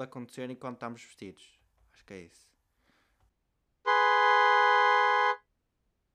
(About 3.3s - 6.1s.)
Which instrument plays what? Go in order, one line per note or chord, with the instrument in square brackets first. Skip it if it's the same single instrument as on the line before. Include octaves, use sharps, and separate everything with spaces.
[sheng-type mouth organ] G#4 B4 C6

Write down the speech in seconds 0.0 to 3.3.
acontecer enquanto estamos vestidos. Acho que é isso